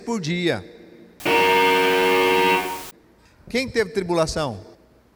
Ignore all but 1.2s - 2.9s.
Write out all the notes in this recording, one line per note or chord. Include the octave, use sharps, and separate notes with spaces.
F#4 A#4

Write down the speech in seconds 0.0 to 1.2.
por dia.